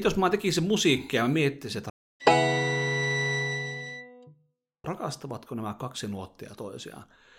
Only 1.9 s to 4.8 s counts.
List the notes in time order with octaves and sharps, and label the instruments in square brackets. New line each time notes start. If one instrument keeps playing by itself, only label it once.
[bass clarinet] C#3 [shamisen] E3 E5 G#5 [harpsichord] B3 F#5 [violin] B6